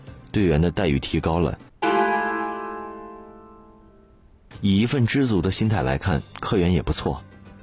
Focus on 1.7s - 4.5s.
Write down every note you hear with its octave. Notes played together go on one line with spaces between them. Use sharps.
G#3 A3 E4 F4 G4 G#5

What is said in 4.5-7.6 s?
以一份知足的心态来看，客源也不错。